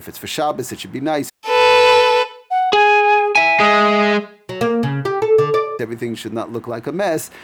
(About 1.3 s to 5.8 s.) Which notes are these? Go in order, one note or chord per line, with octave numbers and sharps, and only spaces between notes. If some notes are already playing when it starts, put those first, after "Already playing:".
A4 B4
F#5
G#4 G#5
E5 G#5
G#3 D#6
F#3
A#3
C#3
G4
A4
D3
D5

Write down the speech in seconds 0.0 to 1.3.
If it's for Shabbos, it should be nice.